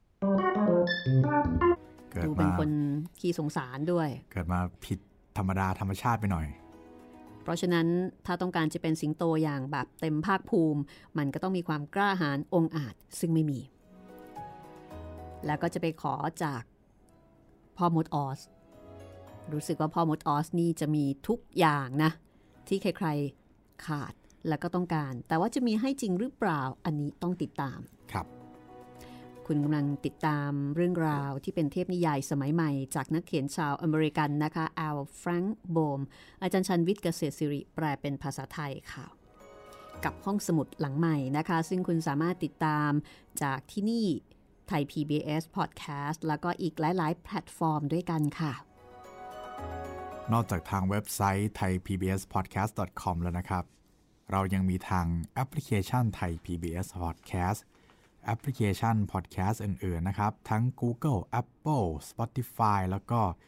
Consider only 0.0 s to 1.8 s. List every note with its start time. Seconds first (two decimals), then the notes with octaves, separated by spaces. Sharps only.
0.22 G3
0.38 F#4
0.55 G#3
0.68 F3
0.87 A6
1.06 C3
1.24 D4
1.45 E2
1.61 F4